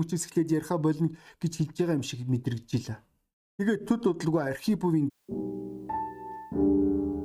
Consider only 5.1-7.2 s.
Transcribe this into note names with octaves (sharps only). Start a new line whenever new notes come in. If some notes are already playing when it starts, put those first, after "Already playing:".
B1 B2 G3
A5
E1 D2 D3 G3